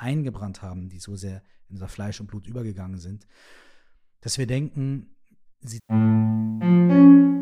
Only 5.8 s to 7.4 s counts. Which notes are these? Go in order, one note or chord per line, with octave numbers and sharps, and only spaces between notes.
A2
F3
C#4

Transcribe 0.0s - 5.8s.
eingebrannt haben, die so sehr in unser Fleisch und Blut übergegangen sind, dass wir denken, sie